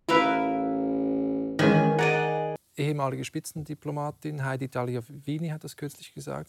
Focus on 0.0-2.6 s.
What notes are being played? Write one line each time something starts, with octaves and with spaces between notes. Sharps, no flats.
A1 E4 A#4 B4 E5 F5
D#3 E3 G#3 C#4 G#5
G#4 D5 D#5 F#5 A#5